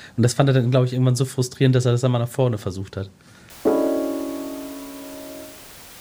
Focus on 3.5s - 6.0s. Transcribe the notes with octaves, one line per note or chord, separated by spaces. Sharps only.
C#4 D4 E4 F#4 A4 D#5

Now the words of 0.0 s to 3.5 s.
Und das fand er dann, glaube ich, irgendwann so frustrierend, dass er das einmal nach vorne versucht hat.